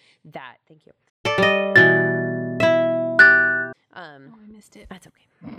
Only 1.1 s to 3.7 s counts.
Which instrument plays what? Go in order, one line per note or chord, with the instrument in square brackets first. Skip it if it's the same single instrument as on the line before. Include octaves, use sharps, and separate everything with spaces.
[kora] A4 D5
G3 D#5
[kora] B2 E3 [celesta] A6
[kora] E4 E5
[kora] G4 [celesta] F#6 A6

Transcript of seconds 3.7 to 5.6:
Um, Oh, I missed it. that's okay.